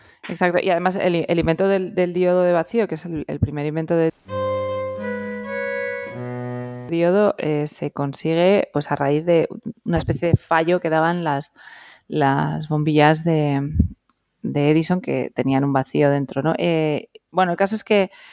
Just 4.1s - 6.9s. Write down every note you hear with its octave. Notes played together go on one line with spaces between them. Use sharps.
G2 C5
G#3 B4
B4 C#5
B2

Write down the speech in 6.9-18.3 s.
diodo, eh, se consigue pues a raíz de una especie de fallo que daban las, las bombillas de, Edison que tenían un vacío dentro. ¿no? Eh, bueno, el caso es que